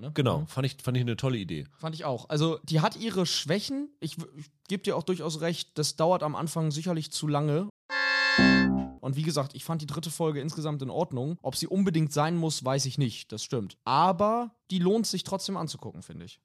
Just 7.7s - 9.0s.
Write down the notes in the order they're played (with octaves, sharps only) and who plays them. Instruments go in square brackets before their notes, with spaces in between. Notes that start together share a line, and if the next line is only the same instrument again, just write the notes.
[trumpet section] C#4 C5 A5
[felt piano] C2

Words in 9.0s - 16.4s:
Und wie gesagt, ich fand die dritte Folge insgesamt in Ordnung. Ob sie unbedingt sein muss, weiß ich nicht. Das stimmt. Aber die lohnt sich trotzdem anzugucken, finde ich.